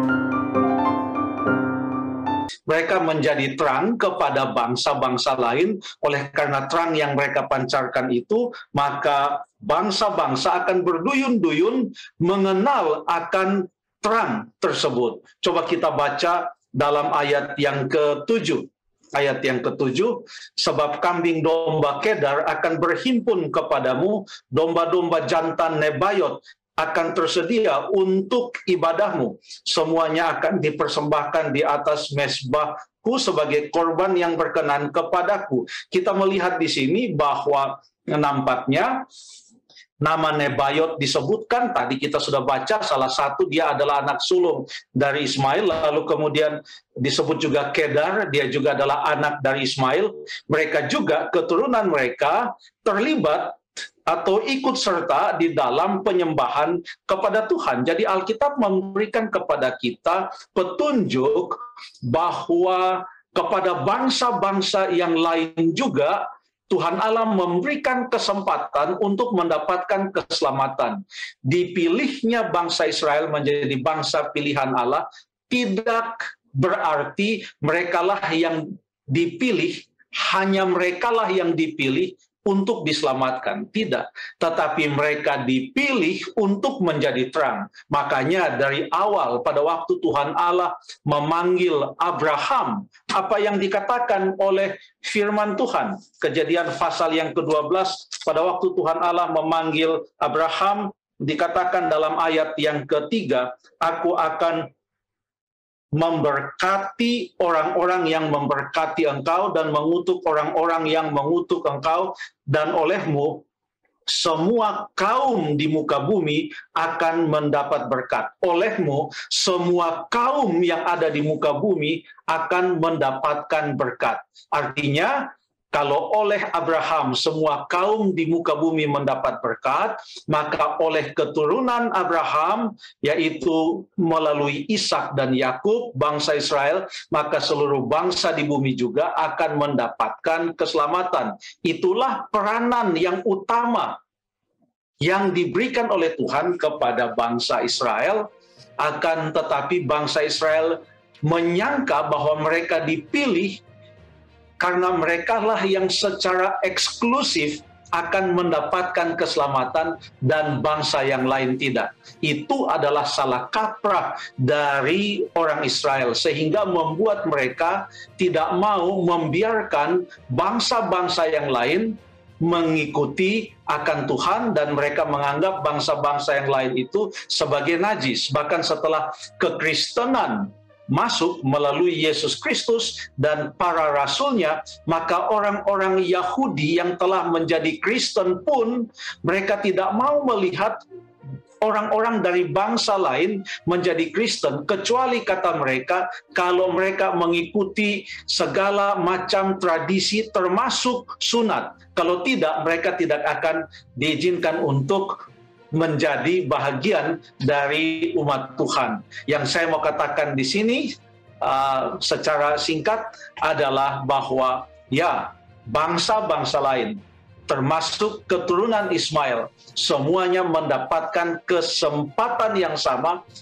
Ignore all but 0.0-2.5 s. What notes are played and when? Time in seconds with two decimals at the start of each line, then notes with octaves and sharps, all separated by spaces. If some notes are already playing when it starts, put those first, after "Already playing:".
Already playing: C3 C4 C6
0.09 F6
0.32 D6
0.54 C3 G3 C4 D6
0.63 F5
0.70 G5
0.78 A5
0.85 C6
1.15 D6
1.38 D6
1.46 C3 G3 C4 F6
1.92 D6
2.26 A5